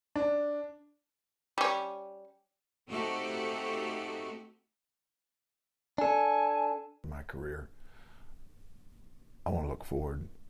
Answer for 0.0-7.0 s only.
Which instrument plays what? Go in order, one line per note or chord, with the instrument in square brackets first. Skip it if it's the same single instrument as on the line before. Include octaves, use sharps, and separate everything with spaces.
[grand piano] D4
[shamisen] G3 C#4
[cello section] A3 C4 D#4 F#4 G4 A4
[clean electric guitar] D4 A4 [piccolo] G#5